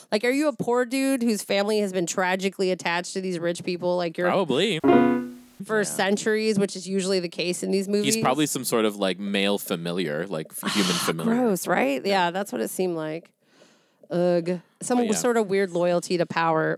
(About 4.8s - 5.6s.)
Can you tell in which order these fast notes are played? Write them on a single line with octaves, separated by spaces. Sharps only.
C#3 F4 B3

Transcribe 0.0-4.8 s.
Like, are you a poor dude whose family has been tragically attached to these rich people? Like, you're Probably.